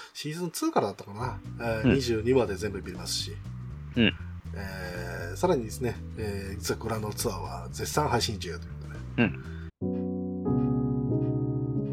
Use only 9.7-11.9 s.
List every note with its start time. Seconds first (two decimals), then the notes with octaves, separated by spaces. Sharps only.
9.81 F#2 F#3 B3 F#4 B4
10.45 C#2 B2 B3 G#4
11.09 C#2 B2 B3 D#4 G#4
11.75 C#3 G#3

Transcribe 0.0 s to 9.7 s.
シーズン2からだったかな、えーうん。22まで全部見れますし、うんえーさらにですね、えー、実はグランドツアーは絶賛配信中ということで、うん。